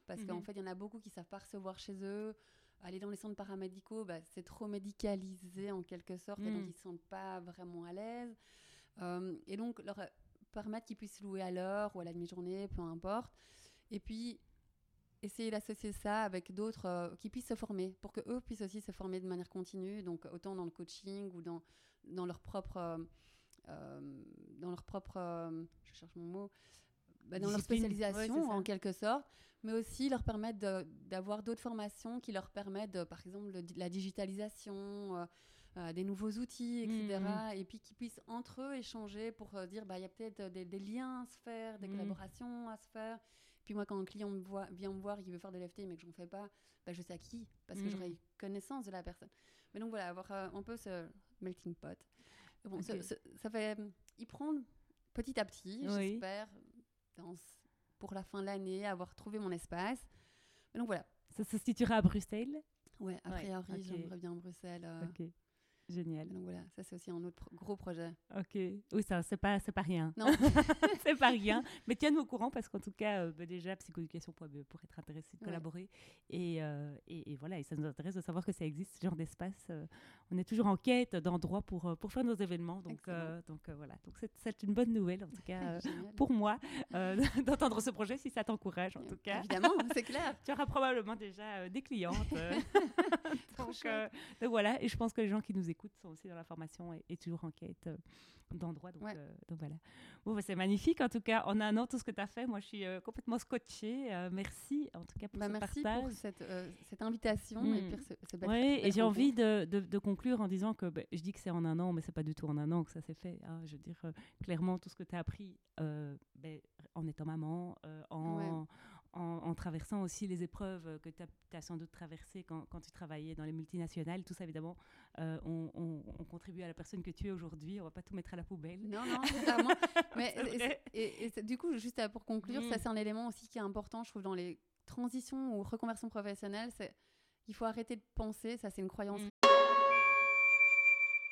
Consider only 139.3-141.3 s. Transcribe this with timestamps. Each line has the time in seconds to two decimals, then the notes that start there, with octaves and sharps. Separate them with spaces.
139.43 C#5
139.91 D7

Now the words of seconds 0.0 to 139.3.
parce qu'en mm-hmm. fait, il y en a beaucoup qui savent pas recevoir chez eux aller dans les centres paramédicaux, bah, c'est trop médicalisé en quelque sorte, et donc hmm. ils ne se sentent pas vraiment à l'aise. Euh, et donc, leur permettre qu'ils puissent louer à l'heure ou à la demi-journée, peu importe. Et puis, essayer d'associer ça avec d'autres euh, qui puissent se former, pour qu'eux puissent aussi se former de manière continue, donc autant dans le coaching ou dans, dans leur propre... Euh, dans leur propre... je cherche mon mot bah, dans leur spécialisation en quelque sorte, mais aussi leur permettre d'avoir d'autres formations qui leur permettent, par exemple, la digitalisation, euh, euh, des nouveaux outils, etc. Mmh, mmh. Et puis qu'ils puissent entre eux échanger pour euh, dire, bah, il y a peut-être des, liens à se faire, des mmh. collaborations à se faire. Puis moi, quand un client me voit, vient me voir, il veut faire de l'FT, mais que je n'en fais pas, bah, je sais à qui, parce que j'aurai connaissance de la personne. Mais donc voilà, avoir un peu ce melting pot. Bon, ça, fait... Il prend petit à petit, j'espère, pour la fin de l'année, avoir trouvé mon espace. donc voilà. Ça se situera à Bruxelles? Ouais, a priori, j'aimerais bien Bruxelles. Euh. Génial. Donc voilà, ça c'est aussi un autre pro- gros projet. Ok. Oui, ça, c'est pas, pas rien. Non. c'est pas rien. Mais tiens-nous au courant parce qu'en tout cas, euh, bah, déjà, psychoéducation.be pourrait être intéressé de Ouais. collaborer. Et, euh, et, et voilà, et ça nous intéresse de savoir que ça existe, ce genre d'espace. Euh, on est toujours en quête d'endroits pour, euh, pour faire nos événements. Donc, euh, donc euh, voilà. Donc c'est, une bonne nouvelle, en tout cas, euh, pour moi, euh, d'entendre ce projet, si ça t'encourage, en tout cas. Évidemment, c'est clair. Tu auras probablement déjà euh, des clientes. euh. Donc, euh, donc voilà, et je pense que les gens qui nous écoutent sont aussi dans la formation et, et toujours en quête euh, d'endroits. Donc, Ouais. euh, donc voilà. Bon, bah, c'est magnifique en tout cas. En un an, tout ce que tu as fait, moi je suis euh, complètement scotchée. Merci en tout cas pour Bah, ce merci partage. pour cette, cette invitation Mm. et puis ce, ce et j'ai envie de, de- de conclure en disant que ben, je dis que c'est en un an, mais c'est pas du tout en un an que ça s'est fait. hein. Je veux dire, clairement, tout ce que tu as appris ben, en étant maman, en, Ouais. En, en traversant aussi les épreuves que tu as, sans doute traversées quand, quand tu travaillais dans les multinationales, tout ça évidemment, euh, on, on- on contribue à la personne que tu es aujourd'hui. On va pas tout mettre à la poubelle. Non, non, clairement. Mais et- du coup, juste à- pour conclure, Mm. ça c'est un élément aussi qui est important, je trouve, dans les transitions ou reconversions professionnelles, c'est il faut arrêter de penser, ça c'est une croyance Mm.